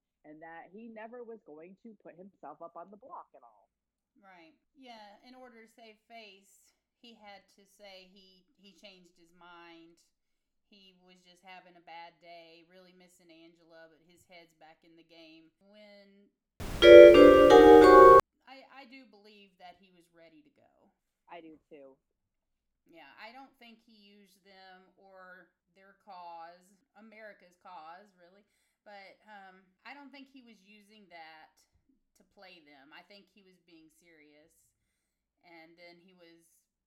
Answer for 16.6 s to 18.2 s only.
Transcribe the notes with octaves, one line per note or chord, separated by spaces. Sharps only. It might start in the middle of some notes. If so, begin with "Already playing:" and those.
F4 G#4 A4 B4 C#5 D5
D4 G4 C5
D#4 G4 A#4 C#5 F#5 G#5
F#4 G4 C5 C#5 C#6